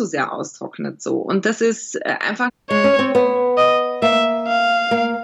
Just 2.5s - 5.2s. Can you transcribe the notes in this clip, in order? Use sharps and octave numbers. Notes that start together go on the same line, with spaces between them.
G#3 C#5
C#4
C4
B3
D#5
A#3 E5
F5
A#3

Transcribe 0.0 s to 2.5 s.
sehr austrocknet so. Und das ist äh, einfach